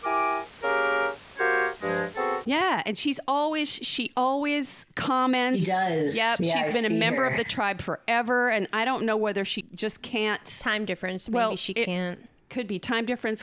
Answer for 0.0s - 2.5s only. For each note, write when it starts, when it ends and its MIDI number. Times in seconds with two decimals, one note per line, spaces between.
0.03 0.40 64
0.03 0.40 67
0.03 0.40 70
0.03 0.40 80
0.03 0.40 86
0.63 1.09 58
0.63 1.09 61
0.63 1.09 67
0.63 1.09 68
0.63 1.09 70
1.39 1.68 58
1.39 1.68 66
1.39 1.68 67
1.39 1.68 70
1.39 1.68 72
1.39 1.68 73
1.82 2.04 43
1.82 2.04 53
1.82 2.04 56
2.16 2.36 59
2.16 2.36 60
2.16 2.36 66
2.16 2.36 68
2.16 2.36 69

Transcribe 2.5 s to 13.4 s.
Yeah, and she's always she always comments. She does. Yep, Yeah, she's I been a member her. of the tribe forever, and I don't know whether she just can't. Time difference. Maybe Well, she it- can't. Could be time difference.